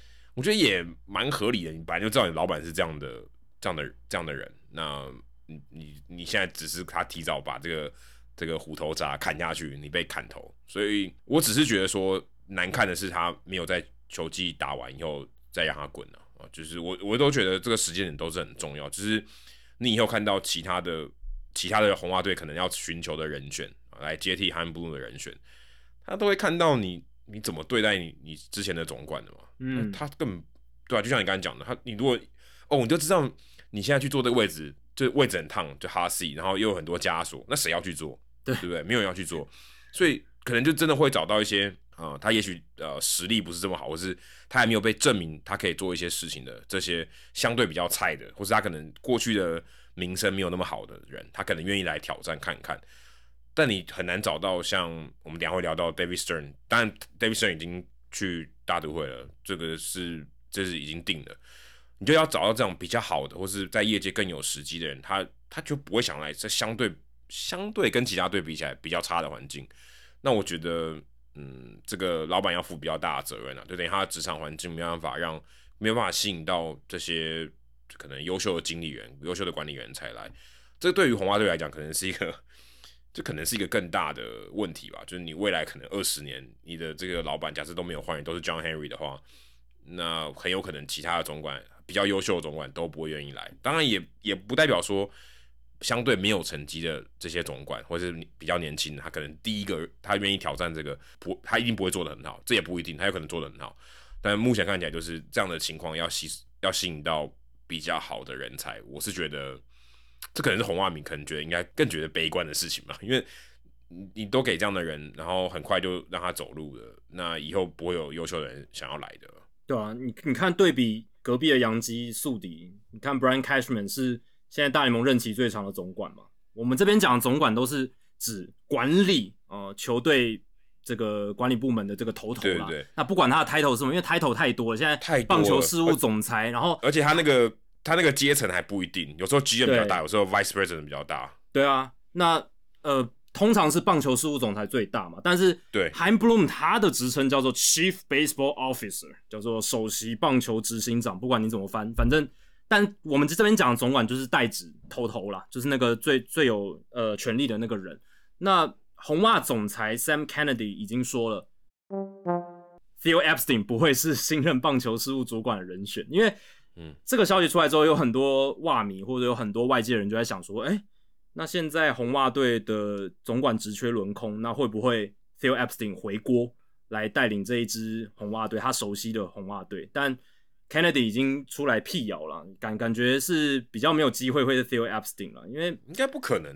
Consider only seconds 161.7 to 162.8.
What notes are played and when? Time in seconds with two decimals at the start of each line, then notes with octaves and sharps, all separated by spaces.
161.91 G3
162.26 F3